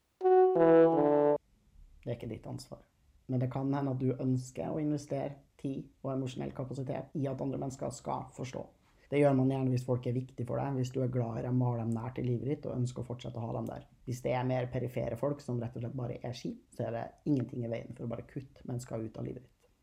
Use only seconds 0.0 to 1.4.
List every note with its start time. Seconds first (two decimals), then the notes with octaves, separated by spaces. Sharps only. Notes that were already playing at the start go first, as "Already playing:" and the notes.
0.22 F#4
0.55 E3
0.93 D3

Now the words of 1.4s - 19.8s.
Det er ikke ditt ansvar. Men det kan hende at du ønsker å investere tid og emosjonell kapasitet i at andre mennesker skal forstå. Det gjør man gjerne hvis folk er viktige for deg, hvis du er glad i dem og har dem nært i livet ditt og ønsker å fortsette å ha dem der. Hvis det er mer perifere folk som rett og slett bare er skip, så er det ingenting i veien for å bare kutte mennesker ut av livet ditt.